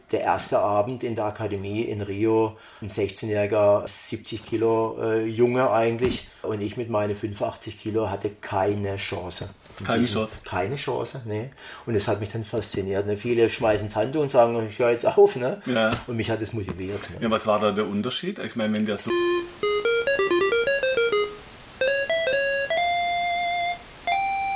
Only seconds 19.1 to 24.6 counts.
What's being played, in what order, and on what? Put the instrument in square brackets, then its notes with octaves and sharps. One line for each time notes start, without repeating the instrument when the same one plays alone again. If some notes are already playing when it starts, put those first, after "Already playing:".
Already playing: [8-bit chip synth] F4
G#4
A#4
C#5
G4
F4
G4
A#4
C#5
C5
A#4
G#4
C5
C#5
E5
C5
C#5
E5
F5
F5
G5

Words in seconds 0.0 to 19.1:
Der erste Abend in der Akademie in Rio, ein 16-jähriger, 70 Kilo äh, Junge eigentlich und ich mit meinen 85 Kilo hatte keine Chance. In Keine Chance. Keine Chance, ne. Und das hat mich dann fasziniert. Ne? Viele schmeißen das Handtuch und sagen, ich höre jetzt auf, ne? Ja. Und mich hat das motiviert. Ne? Ja, was war da der Unterschied? Ich meine, wenn der so.